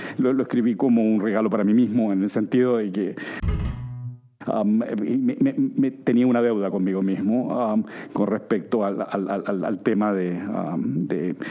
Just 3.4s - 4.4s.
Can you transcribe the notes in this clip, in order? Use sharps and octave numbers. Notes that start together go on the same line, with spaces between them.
F2
C#3
A2
G2
B2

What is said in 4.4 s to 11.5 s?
me, tenía una deuda conmigo mismo con respecto al al, tema um, de,